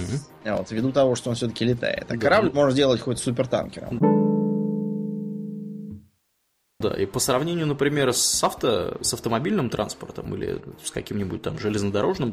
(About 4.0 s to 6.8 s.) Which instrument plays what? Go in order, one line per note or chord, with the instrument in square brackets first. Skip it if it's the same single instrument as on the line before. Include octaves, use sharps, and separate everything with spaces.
[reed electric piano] D#3 F#3 G#3 D4 A4 B4